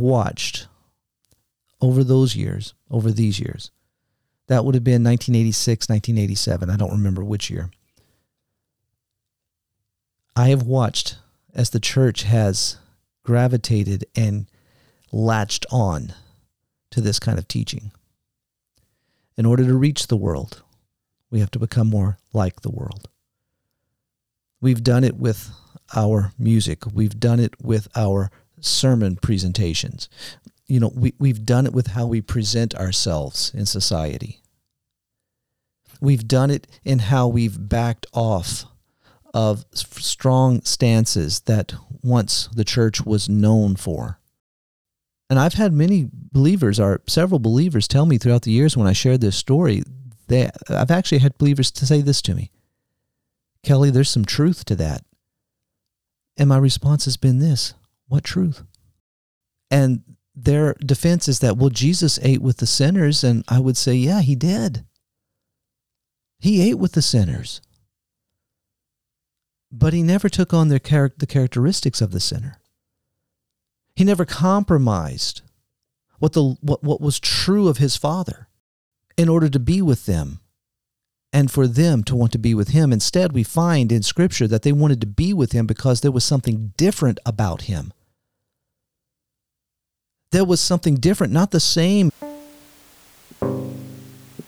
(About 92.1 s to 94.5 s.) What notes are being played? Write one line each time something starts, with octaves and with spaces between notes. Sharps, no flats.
D4
G#2 C3 G3 B4 C#5